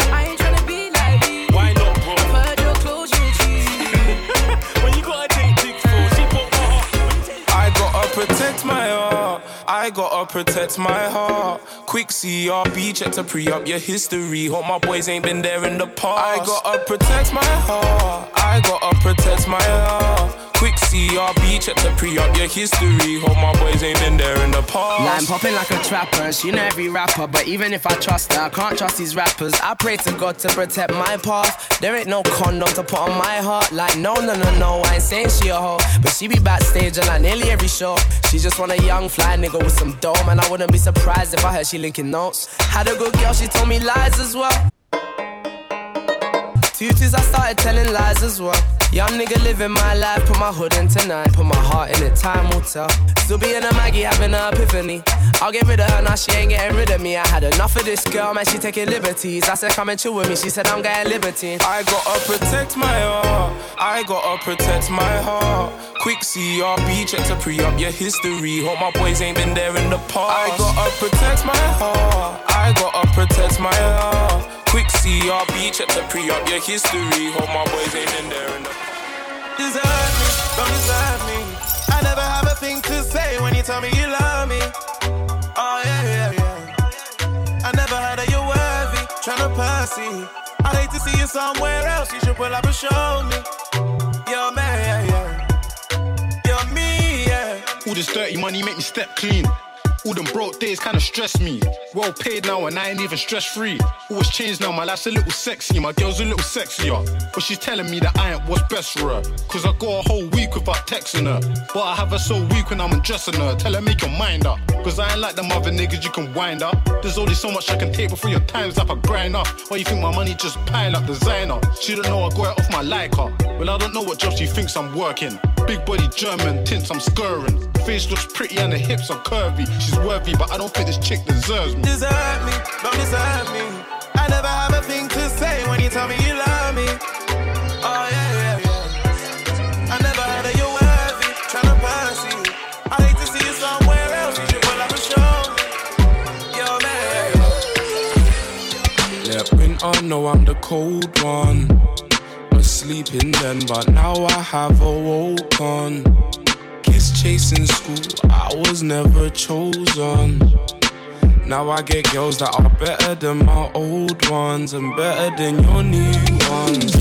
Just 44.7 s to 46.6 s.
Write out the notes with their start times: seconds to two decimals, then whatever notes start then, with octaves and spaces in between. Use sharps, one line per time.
44.93 D#4 C5
45.18 G#3
45.45 D#4
45.71 G#3
45.95 D#4
46.08 D#5
46.21 G#3 C#5
46.34 C5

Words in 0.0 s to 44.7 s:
I ain't tryna be like you. Why not, bro? I've heard your closure, G. when you gotta take dicks I gotta protect my heart. I gotta protect my heart. Quick CRB, check to pre up your history. Hope my boys ain't been there in the past. I gotta protect my heart. I gotta protect my heart. Quick CRB, check to pre up your history. Hope my boys ain't in there in the past. Line popping like a trapper, she know every rapper. But even if I trust her, I can't trust these rappers. I pray to God to protect my path. There ain't no condom to put on my heart. Like, no, no, no, no, I ain't saying she a hoe. But she be backstage on like nearly every show. She just want a young fly nigga with some dough. and I wouldn't be surprised if I heard she linking notes. Had a good girl, she told me lies as well.